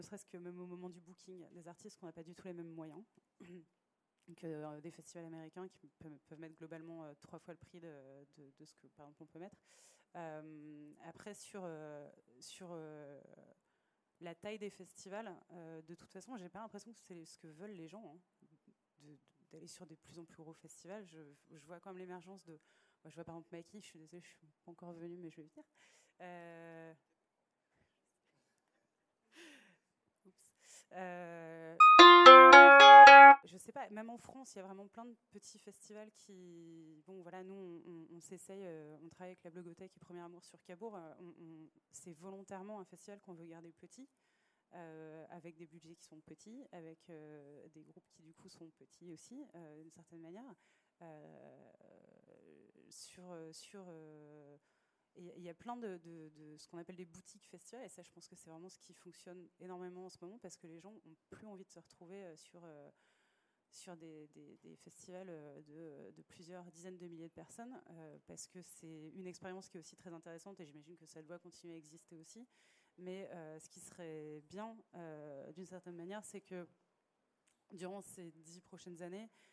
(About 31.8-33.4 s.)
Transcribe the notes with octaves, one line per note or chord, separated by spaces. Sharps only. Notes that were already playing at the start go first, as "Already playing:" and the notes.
Already playing: D#6
F4
C4
C#4
G#4
C#4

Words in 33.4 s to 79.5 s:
je sais pas, même en France, il y a vraiment plein de petits festivals qui. Bon, voilà, nous, on, s'essaye, euh, on travaille avec la Blogothèque et Premier Amour sur Cabourg. euh, c'est volontairement un festival qu'on veut garder petit, avec des budgets qui sont petits, avec euh, des groupes qui, du coup, sont petits aussi, euh, d'une certaine manière. Euh, sur. sur euh, il y a plein de, ce qu'on appelle des boutiques festivals, et ça, je pense que c'est vraiment ce qui fonctionne énormément en ce moment, parce que les gens ont plus envie de se retrouver euh, sur, euh, sur des, festivals euh, de, de plusieurs dizaines de milliers de personnes, euh, parce que c'est une expérience qui est aussi très intéressante, et j'imagine que ça doit continuer à exister aussi. Mais euh, ce qui serait bien, euh, d'une certaine manière, c'est que durant ces dix prochaines années,